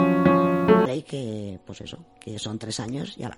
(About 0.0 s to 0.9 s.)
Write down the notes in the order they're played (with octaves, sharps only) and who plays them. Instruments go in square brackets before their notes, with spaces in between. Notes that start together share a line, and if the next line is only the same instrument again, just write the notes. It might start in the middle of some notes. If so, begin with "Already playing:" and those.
Already playing: [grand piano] F3 F#3 [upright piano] C#4
[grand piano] F3 [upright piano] C#4
[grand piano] F#3 [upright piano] A3